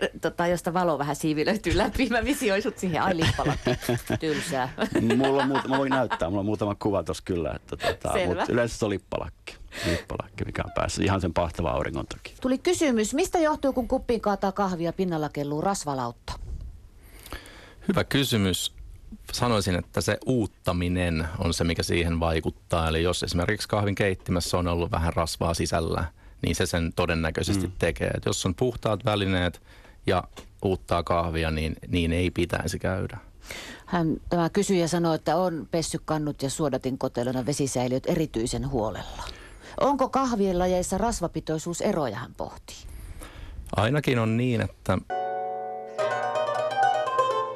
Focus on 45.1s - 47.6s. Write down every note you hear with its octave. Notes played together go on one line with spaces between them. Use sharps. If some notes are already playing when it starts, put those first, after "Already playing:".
Already playing: C3 F#3 A3 F#5
A#2 G3 C4 D#5
F#5
F#5
D#5
D5
F#5
D#5
G5
F#5
D#5
C5
C5
A4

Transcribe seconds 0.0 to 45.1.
tota, josta valo vähän siivi löytyy läpi. Mä visioin sut siihen, ai lippalakki. Tylsää. mulla on muuta, mä voin näyttää, mulla on muutama kuva tuossa kyllä. Että, tota, mutta yleensä se on lippalakki. Lippalakki, mikä on päässä ihan sen pahtava auringon takia. Tuli kysymys, mistä johtuu, kun kuppiin kaataa kahvia pinnalla kelluu rasvalautta? Hyvä kysymys sanoisin, että se uuttaminen on se, mikä siihen vaikuttaa. Eli jos esimerkiksi kahvin keittimässä on ollut vähän rasvaa sisällä, niin se sen todennäköisesti mm. tekee. Et jos on puhtaat välineet ja uuttaa kahvia, niin niin ei pitäisi käydä. Hän, tämä kysyjä sanoi, että on pessy kannut ja suodatin kotelona vesisäiliöt erityisen huolella. Onko kahvien lajeissa rasvapitoisuus eroja, hän pohtii? Ainakin on niin, että